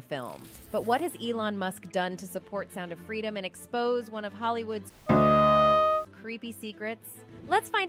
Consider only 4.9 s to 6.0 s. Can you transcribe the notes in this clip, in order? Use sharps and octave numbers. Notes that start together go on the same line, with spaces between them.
D2 D3 D4 D#5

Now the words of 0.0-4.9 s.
film. But what has Elon Musk done to support Sound of Freedom and expose one of Hollywood's